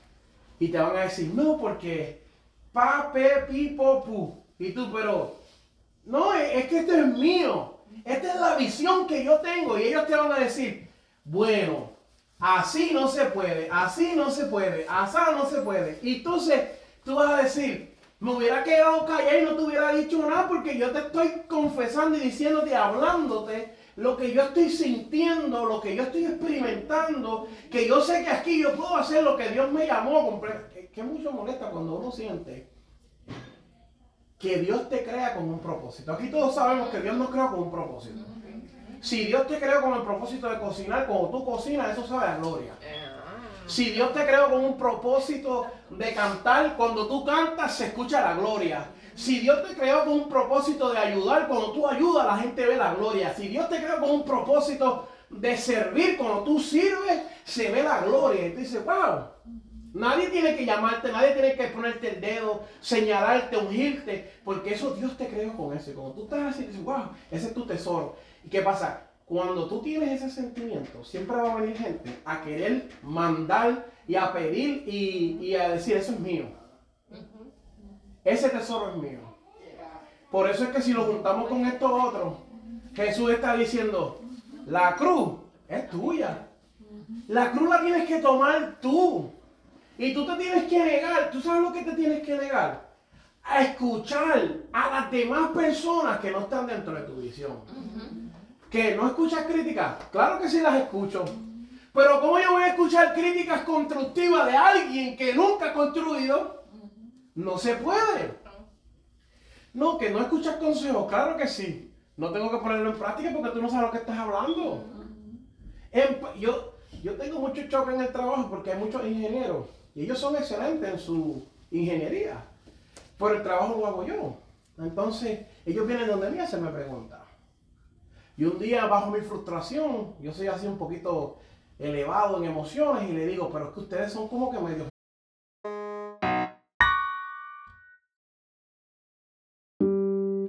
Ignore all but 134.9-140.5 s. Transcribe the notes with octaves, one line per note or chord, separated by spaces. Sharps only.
G#3
B1 D#4
C#6 D6 F#6 A#6
G3